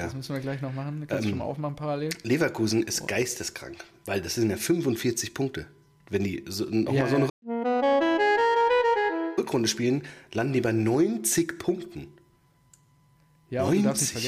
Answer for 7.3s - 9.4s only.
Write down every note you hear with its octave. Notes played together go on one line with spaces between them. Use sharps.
A#3
B3
C#4
E4
G#4
A#4
A#4
B4
A#4
G#4
E4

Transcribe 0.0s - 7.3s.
Ähm, Das müssen wir gleich noch machen. Kannst du schon mal aufmachen parallel? Leverkusen ist geisteskrank, weil das sind ja 45 Punkte. Wenn die so, noch Ja, so eine ja.